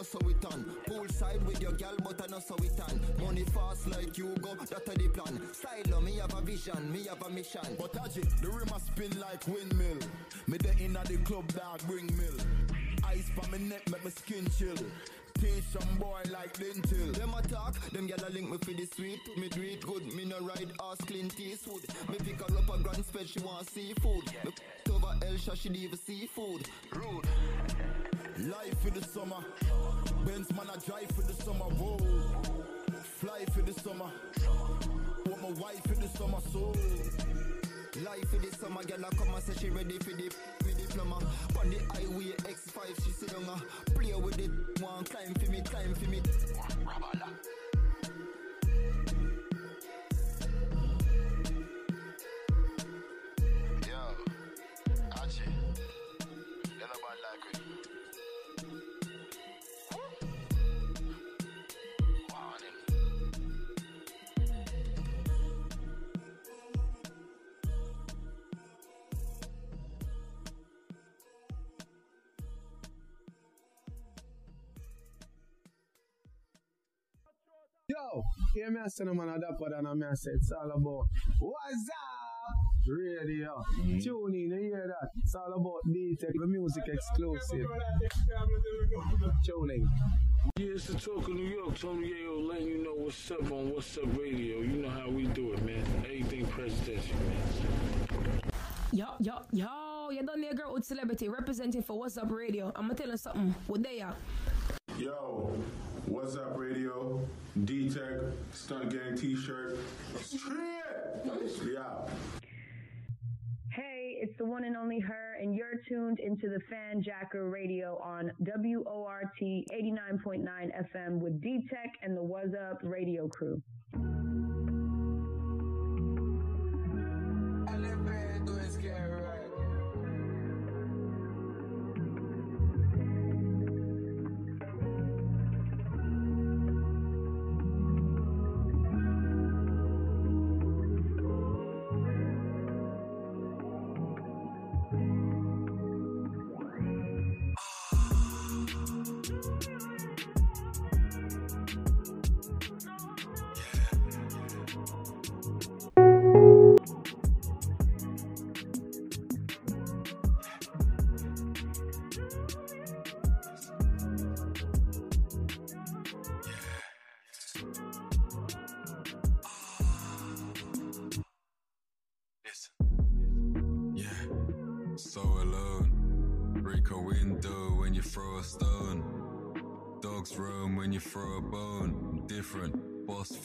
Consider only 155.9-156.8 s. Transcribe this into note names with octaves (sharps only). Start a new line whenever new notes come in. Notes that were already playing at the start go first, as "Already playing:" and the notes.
A#2 F#4
A#2 G#4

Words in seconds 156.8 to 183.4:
Boss